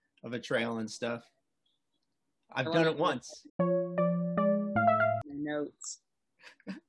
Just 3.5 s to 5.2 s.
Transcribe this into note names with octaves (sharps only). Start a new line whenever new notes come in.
F3 C#5
F3 D5
G#3 D5
A2 F5
E5
F5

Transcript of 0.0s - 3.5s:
of a trail and stuff. I've done it once.